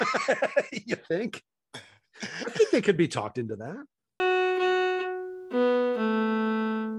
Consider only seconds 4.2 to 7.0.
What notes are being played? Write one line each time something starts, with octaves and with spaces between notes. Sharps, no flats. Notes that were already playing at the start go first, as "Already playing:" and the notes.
Already playing: F#4
F#4
B3
A3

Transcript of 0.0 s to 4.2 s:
you think? I think they could be talked into that.